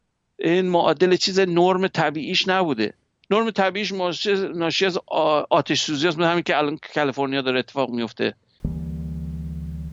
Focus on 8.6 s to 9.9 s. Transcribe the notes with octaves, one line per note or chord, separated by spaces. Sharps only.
D2 E3 G3 A#3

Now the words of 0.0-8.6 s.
این معادل چیز نرم طبیعیش نبوده. نرم طبیعیش ناشی از آتش سوزی است همین که الان کالیفرنیا داره اتفاق میفته.